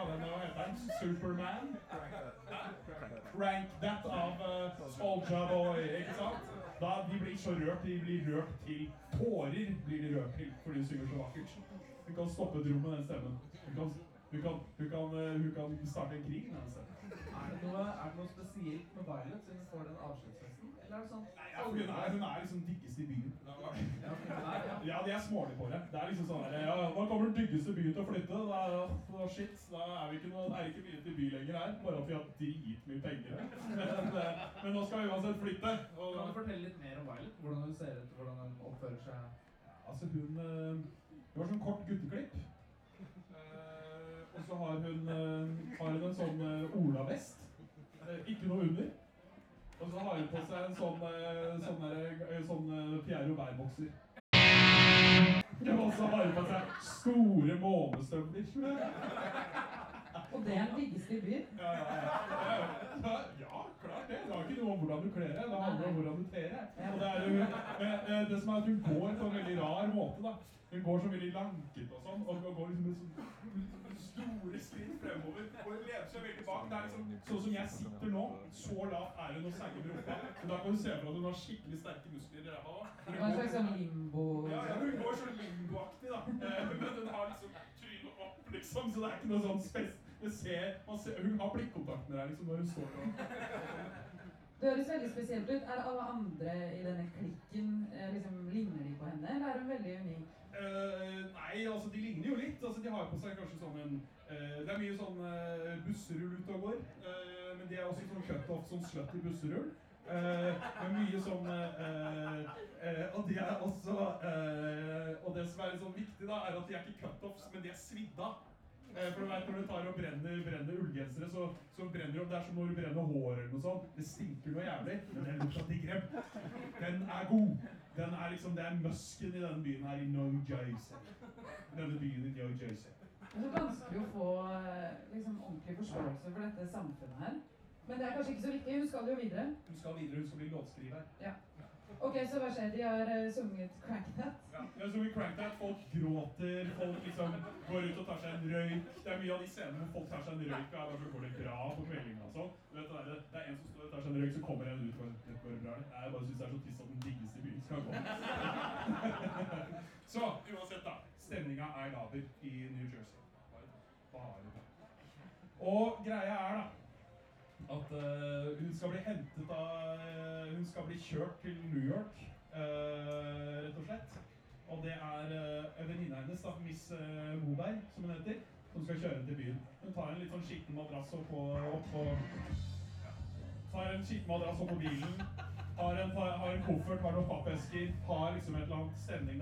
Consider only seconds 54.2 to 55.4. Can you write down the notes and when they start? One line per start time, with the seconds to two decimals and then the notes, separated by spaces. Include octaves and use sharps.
54.35 F#3 D#4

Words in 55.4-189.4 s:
Og så har hun på seg store månestøvler. Og det er den diggeste i byen. Ja, ja, ja. Klart det. Det har ikke noe om hvordan du kler deg, det handler om hvordan du ter deg. Og det, er, jo- eh, eh, det som er at hun går på en veldig rar måte, da. Hun går så veldig lanket og sånn, og går liksom med sånn store skritt fremover. Og hun lener seg veldig bak. Det er liksom sånn som jeg sitter nå. Så lavt er hun og seiler med rumpa. Men da kan du se for deg at hun har skikkelig sterke muskler i ræva. var en slags sånn limbo Ja, ja, hun går så limboaktig, da. Eh, Men hun har liksom trynet opp, liksom, så det er ikke noe sånn spes... Det ser, man ser, hun har blikkontakt med deg liksom, når hun står og Det høres veldig spesielt ut. Er alle andre i denne klikken eh, liksom, Ligner de på henne, eller er hun veldig unik? Uh, Nei, altså, de ligner jo litt. Altså, de har på seg kanskje sånn en uh, Det er mye sånn uh, busserull ute og går. men de er også sånn cutoff, som slutt i busserull. Men mye sånn Og de er også Og det som er litt sånn viktig, da, er at de er ikke cutoffs, men de er svidd av. Eh, For du vet, Når du tar og brenner, brenner ullgensere, så, så brenner opp. Det er som når du brenner hår eller noe sånt. Det stinker noe jævlig, men den lukta digger dem. Den er god. Den er liksom, Det er musken i denne byen her i New Jersey. Denne byen i New Jersey. Det er vanskelig å få eh, liksom, ordentlig forståelse for dette samfunnet her. Men det er kanskje ikke så viktig. Hun skal jo videre. Hun skal videre, hun skal bli låtskriver. Ok, så hva skjer? De har eh, sunget 'Crank That'. Ja, de har sunget Crank That, folk gråter, folk liksom går ut og tar seg en røyk. Det er mye av de scenene hvor folk tar seg en røyk, og så går det bra på kveldinga og sånn. Det er en som står og tar seg en røyk, så kommer en ut og det går bra. Jeg bare syns det er så trist at den diggeste byen skal gå. så uansett, da. Stemninga er laber i New Jersey. Bare bare. Og greia er, da at uh, hun skal bli hentet av uh, Hun skal bli kjørt til New York, uh, rett og slett. Og det er uh, en venninne hennes, da, Miss Moberg, som hun heter, som skal kjøre henne til byen. Hun tar en litt sånn skitten madrass oppå opp ja. Tar en skitten madrass oppå bilen. Har en, tar, har en koffert, har noen pappesker, har liksom et eller annet stemning